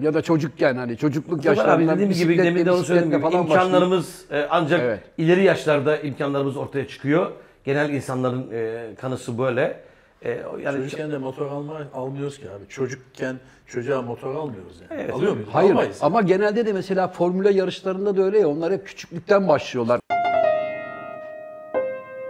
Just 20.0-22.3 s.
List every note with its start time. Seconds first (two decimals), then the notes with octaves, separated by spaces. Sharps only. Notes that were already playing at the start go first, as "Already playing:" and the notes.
20.10 F5
20.24 F5
20.33 E5
20.43 D#5
21.74 C5